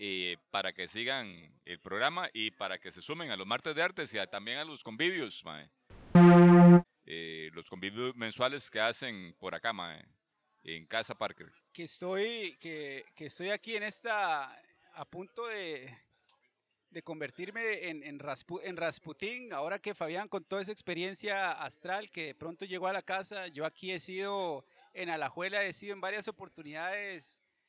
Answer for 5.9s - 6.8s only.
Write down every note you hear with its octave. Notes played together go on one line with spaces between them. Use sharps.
F3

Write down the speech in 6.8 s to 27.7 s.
Eh, los convivios mensuales que hacen por acá, mae, en Casa Parker. que estoy, que, que estoy aquí en esta, a punto de, de convertirme en, en, Raspu- en Rasputín, ahora que Fabián con toda esa experiencia astral que de pronto llegó a la casa, yo aquí he sido, en Alajuela he sido en varias oportunidades